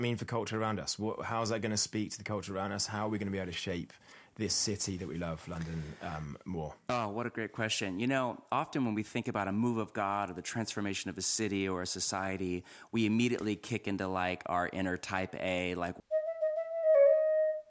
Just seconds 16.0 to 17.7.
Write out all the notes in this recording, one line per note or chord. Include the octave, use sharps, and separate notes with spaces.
D#5
E5
D#5
E5
E5
D#5
C#5
D#5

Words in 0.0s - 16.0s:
mean for culture around us? What, how is that going to speak to the culture around us? How are we going to be able to shape this city that we love, London, um, more? Oh, what a great question. You know, often when we think about a move of God or the transformation of a city or a society, we immediately kick into like our inner type A, like,